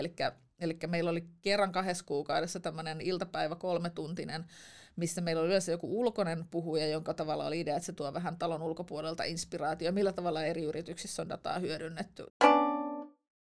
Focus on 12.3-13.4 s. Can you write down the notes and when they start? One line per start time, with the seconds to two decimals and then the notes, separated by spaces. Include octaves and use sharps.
12.41 B3 C#4 D4 D5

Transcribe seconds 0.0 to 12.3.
Eli, eli meillä oli kerran kahdessa kuukaudessa tämmöinen iltapäivä kolmetuntinen, missä meillä oli yleensä joku ulkoinen puhuja, jonka tavalla oli idea, että se tuo vähän talon ulkopuolelta inspiraatio, millä tavalla eri yrityksissä on dataa hyödynnetty.